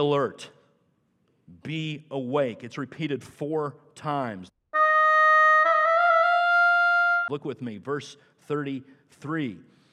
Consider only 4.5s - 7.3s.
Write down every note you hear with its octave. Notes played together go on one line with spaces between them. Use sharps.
D#5
E5
D#5
E5
F5
E5
F5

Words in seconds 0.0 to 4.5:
alert, be awake. It's repeated four times.